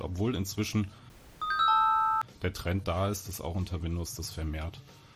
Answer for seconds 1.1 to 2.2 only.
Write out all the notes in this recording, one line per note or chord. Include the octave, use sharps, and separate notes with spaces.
D#6
G6
E6
A5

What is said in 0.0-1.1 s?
Obwohl inzwischen